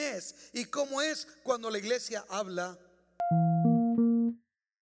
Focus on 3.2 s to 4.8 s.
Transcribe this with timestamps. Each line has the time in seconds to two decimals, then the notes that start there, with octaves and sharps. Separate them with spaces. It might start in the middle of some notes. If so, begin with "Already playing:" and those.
Already playing: F5
3.31 E3
3.65 A#3
3.98 A#3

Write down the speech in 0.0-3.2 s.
es y cómo es cuando la iglesia habla